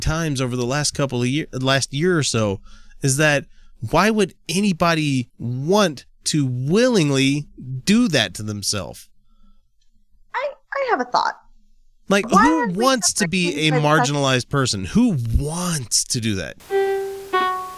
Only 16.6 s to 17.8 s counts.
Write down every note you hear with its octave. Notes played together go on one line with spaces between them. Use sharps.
G4
F#4